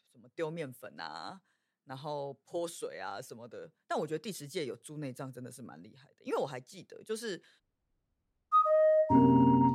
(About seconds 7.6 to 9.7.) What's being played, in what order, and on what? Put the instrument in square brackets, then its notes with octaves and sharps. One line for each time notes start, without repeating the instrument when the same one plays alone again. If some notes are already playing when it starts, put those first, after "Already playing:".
[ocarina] D#6
D#5
[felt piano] F#2 C3 A#3 [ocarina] A#5